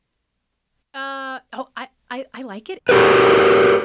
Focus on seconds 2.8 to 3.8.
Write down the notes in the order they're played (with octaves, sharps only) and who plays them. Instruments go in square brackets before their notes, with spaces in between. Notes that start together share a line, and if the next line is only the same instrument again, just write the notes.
[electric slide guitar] F#4 G4 A#4 B4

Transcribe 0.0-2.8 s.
Uh, oh, I, I, I like it.